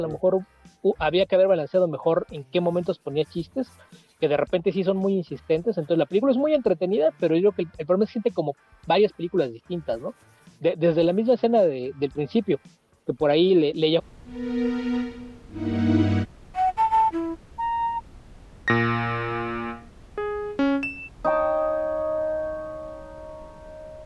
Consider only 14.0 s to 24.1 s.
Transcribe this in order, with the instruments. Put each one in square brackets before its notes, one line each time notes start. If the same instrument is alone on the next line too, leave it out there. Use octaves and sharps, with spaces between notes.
[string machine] B3 A#4
G2 A#3 D#4 E4 F#5
[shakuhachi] F#5
A5
A5
E4
[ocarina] A#5
[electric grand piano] A#2 A#6
G#4
C#4
E7
[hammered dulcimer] D#4 C#5 G5 A5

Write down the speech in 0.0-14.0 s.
a lo mejor había que haber balanceado mejor en qué momentos ponía chistes, que de repente sí son muy insistentes. Entonces, la película es muy entretenida, pero yo creo que el, problema es que siente como varias películas distintas, ¿no? desde la misma escena del principio, que por ahí le, leía